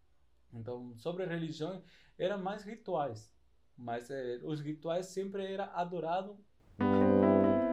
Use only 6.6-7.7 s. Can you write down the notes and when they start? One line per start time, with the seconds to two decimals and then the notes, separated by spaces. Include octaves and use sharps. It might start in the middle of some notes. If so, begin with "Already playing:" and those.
6.80 G2 B3
7.01 C4
7.23 E4
7.44 E4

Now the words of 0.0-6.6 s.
Então, sobre a religião, eram mais rituais, mas eh, os rituais sempre era adorado